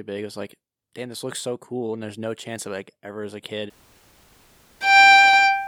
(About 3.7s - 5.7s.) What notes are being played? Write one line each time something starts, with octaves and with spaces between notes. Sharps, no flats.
G5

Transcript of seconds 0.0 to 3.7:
big. It was like, damn, this looks so cool, and there's no chance of like ever as a kid,